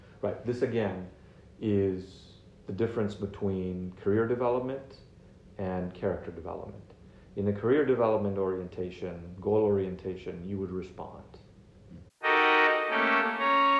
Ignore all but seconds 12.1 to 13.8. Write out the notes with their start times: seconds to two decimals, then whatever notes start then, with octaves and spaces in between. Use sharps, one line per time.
12.23 D#4 F#4 G4 A4 A#4 D#5
12.90 A3 A#3 C#4 G4 A4
13.39 C#4 C#5 A#5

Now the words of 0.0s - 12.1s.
Right. This again is the difference between career development and character development in the career development orientation, goal orientation, you would respond,